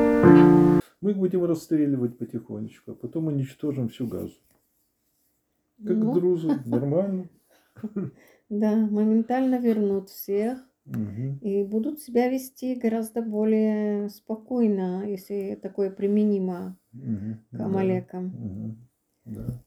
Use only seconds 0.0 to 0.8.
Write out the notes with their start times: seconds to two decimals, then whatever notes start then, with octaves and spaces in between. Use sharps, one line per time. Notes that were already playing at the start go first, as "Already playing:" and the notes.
Already playing: A#3 D4
0.23 D3 F3